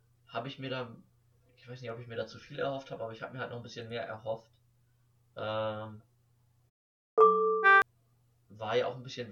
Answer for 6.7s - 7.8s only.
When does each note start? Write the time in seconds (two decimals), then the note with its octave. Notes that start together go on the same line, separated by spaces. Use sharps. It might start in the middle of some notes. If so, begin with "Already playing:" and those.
7.18 A4 D6
7.64 G4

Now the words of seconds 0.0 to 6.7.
habe ich mir da, ich weiß nicht, ob ich mir da zu viel erhofft habe, aber ich habe mir halt noch ein bisschen mehr erhofft. Ähm,